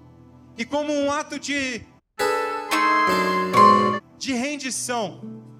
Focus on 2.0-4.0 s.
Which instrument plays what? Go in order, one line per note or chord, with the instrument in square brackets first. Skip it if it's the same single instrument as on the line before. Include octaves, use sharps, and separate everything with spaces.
[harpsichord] D4 G#4 B4 [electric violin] A4
[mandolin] A3 D#4 E6 [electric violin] C6 G#6
[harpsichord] F#2 D4 D5
[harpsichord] G#2 B2 [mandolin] C#4 C6 [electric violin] D5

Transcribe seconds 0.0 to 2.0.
E como um ato de,